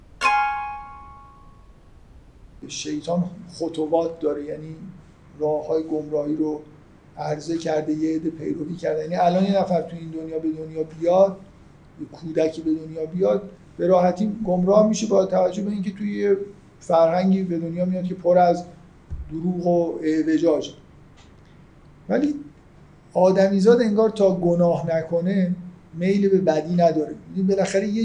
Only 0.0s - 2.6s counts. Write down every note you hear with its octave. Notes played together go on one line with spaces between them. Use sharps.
G#5 C6 C#6 F6